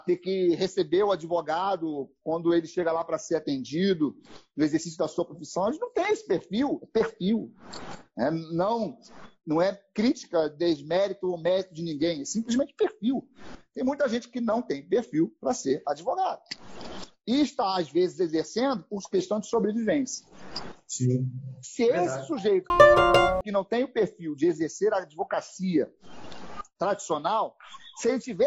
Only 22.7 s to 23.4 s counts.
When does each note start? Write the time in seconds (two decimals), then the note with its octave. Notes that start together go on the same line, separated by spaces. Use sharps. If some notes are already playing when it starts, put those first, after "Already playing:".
Already playing: F4
22.80 D5
22.96 F#3 F5
23.14 F5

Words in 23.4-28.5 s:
que não tem o perfil de exercer a advocacia tradicional, se ele tiver